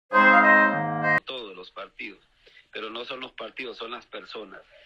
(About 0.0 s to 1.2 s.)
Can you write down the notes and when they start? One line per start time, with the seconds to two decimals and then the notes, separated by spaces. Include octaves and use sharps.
0.11 C#3 G#3 C4 D#4 G#4 C5
0.30 F5
0.41 C5 D#5
0.71 G#2 D#3 A#3
1.01 C5 D#5